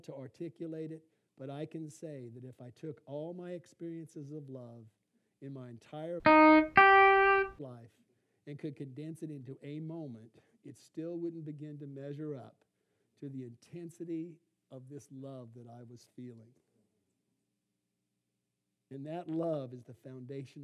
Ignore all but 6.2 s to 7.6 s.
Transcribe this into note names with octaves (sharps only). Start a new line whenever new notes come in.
D#4
G4